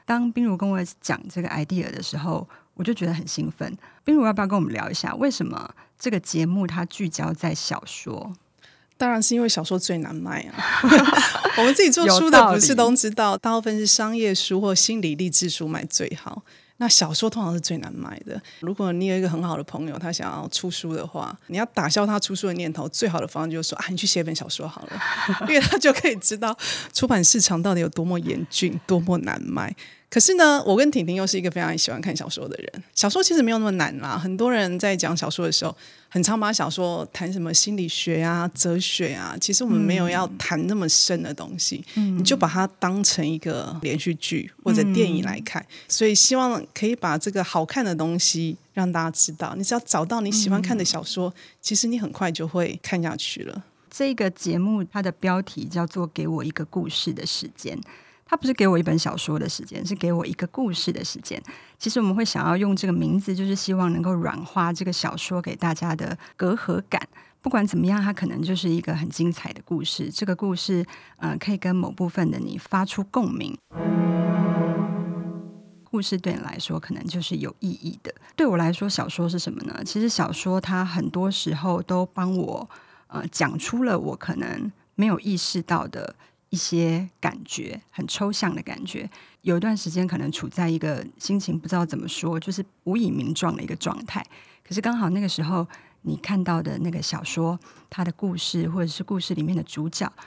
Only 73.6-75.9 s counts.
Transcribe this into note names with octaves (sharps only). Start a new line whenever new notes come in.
E3 F3 G#3